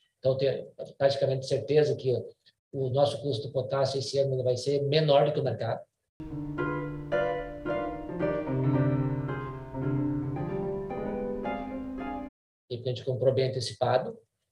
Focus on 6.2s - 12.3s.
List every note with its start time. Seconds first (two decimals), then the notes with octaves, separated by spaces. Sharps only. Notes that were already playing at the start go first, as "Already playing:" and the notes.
Already playing: D#3
6.31 D3
6.57 D3 F4 G#4 B4
7.12 F4 B4 D5 F5
7.65 D#3 F4 B4 D5 F5
8.09 F3
8.19 D#3 D4 G4 D5
8.47 C3
8.64 D3
8.73 C3 D4 G4 D5
9.27 F4 G#4 C5
9.74 C3
9.81 D3 F4 G#4 C5
9.95 D3
10.22 D3
10.36 F3 G#4 D5 G5
10.49 G3
10.63 G3
10.89 B3 G#4 D5 G5
10.97 G#3
11.05 B3
11.43 C4 G#4 D5 F5 G#5
11.71 C4
11.98 D4 G#4 D5 F5 G#5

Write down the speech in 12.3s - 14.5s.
porque a gente comprou bem antecipado.